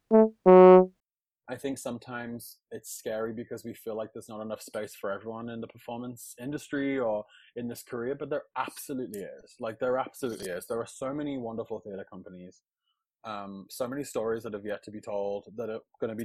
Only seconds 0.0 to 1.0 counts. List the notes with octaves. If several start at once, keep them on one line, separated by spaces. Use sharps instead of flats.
A3
F#3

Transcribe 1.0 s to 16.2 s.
I think sometimes it's scary because we feel like there's not enough space for everyone in the performance industry or in this career, but there absolutely is. Like, there absolutely is. There are so many wonderful theater companies, um, so many stories that have yet to be told that are going to be